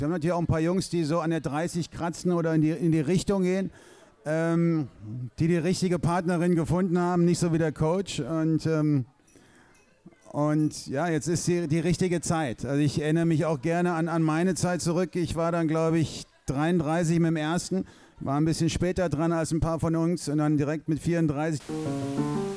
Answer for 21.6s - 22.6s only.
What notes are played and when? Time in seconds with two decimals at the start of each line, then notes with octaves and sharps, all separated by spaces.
21.69 D#3
21.85 C#3
22.02 C#3
22.17 D3
22.34 G3